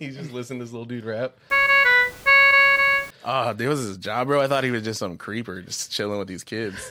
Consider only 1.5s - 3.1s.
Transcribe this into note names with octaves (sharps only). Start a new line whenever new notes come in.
C#5
C#5
B4
C#5
C#5
C#5